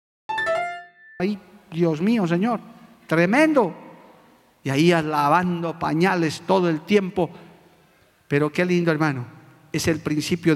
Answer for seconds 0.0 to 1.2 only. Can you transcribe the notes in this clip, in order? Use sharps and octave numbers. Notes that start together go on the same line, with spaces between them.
A5
A6
E5
F5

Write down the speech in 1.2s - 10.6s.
ahí, Dios mío, Señor, tremendo. Y ahí lavando pañales todo el tiempo. Pero qué lindo, hermano, es el principio